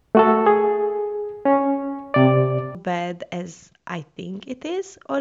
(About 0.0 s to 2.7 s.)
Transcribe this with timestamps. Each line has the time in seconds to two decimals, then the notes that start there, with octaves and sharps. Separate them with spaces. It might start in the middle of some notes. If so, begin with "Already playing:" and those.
0.15 A3 F#4 A4
0.46 G#4
1.45 C#4
2.14 C3 D5